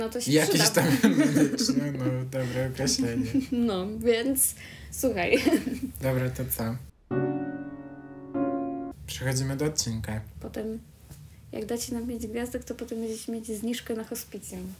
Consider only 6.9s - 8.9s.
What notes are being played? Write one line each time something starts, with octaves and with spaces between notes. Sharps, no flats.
C#3 F#3 D4 F#4
C#4 F4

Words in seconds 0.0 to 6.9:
No to się Jakieś przyda. tam medyczne, no dobre określenie. No, więc słuchaj. Dobra, to co?